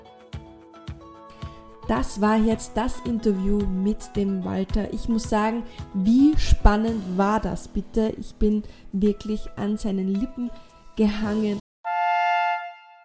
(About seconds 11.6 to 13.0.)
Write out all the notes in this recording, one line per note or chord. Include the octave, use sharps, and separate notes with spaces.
F5 A5